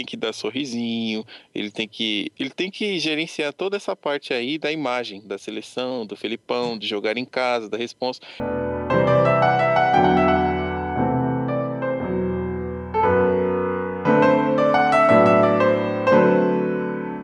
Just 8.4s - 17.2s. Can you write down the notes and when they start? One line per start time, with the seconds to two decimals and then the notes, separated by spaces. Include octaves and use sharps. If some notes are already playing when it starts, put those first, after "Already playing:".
Already playing: E2 B2 A3 D4 B4
8.90 C3 E3 G3 C5
9.07 D5
9.25 E5
9.42 F#5
9.59 E5
9.76 F#5
9.93 E2 D3 F#3 G5
10.04 F#5
10.17 E5
10.28 F#5
10.96 C3 E3 A3 C4
11.48 D5
11.82 C5
12.00 E2 B2 F#3
12.94 A4
13.03 F#2 F#3 B3 B4
14.05 D3 A3 C4 B4
14.22 C5
14.58 D5
14.74 F#5
14.92 E5
15.09 A2 F#3 B3 D4 E5
15.26 E5
15.43 D5
15.60 C5
16.07 C5
16.12 D3 F#3 A3 C4 B4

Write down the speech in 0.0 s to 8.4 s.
que dar sorrisinho, ele tem que ele tem que gerenciar toda essa parte aí da imagem da seleção, do Felipão, de jogar em casa, da resposta.